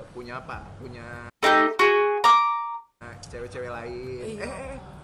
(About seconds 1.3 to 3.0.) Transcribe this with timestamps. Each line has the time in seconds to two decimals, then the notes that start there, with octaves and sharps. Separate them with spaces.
1.43 A3 D#4 G4 G6
1.79 F#4 G#4
2.24 A#5 D6